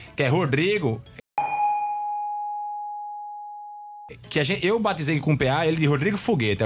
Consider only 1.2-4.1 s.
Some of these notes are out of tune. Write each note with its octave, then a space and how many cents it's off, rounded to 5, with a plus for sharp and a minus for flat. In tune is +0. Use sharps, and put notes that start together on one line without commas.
G#5 +0